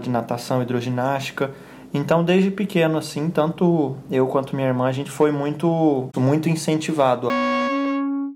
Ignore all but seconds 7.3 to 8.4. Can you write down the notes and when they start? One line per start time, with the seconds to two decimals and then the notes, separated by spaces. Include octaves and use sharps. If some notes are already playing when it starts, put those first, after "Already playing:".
Already playing: B3 C#5
7.69 C#4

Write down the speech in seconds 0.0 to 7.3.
de natação e hidroginástica. Então, desde pequeno, assim, tanto eu quanto minha irmã, a gente foi muito, muito incentivado